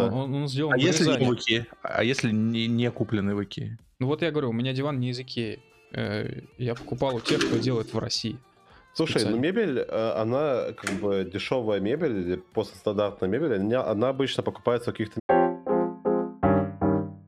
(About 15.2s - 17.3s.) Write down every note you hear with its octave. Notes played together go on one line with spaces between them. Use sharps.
F3 C4 G4 C#5
F3 G#3 C4
F3 G#3 C4
G2 D#3 G3 C#4
G2 D#3 G3 C#4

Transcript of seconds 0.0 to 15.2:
Он, он сделан А в если не в Икее? А если не, не купленный в Икее? Ну вот я говорю, у меня диван не из Икеи. Э, Я покупал у тех, кто делает в России. Слушай, ну специально. мебель, э, она как бы дешевая мебель или постстандартная мебель, она, обычно покупается у каких-то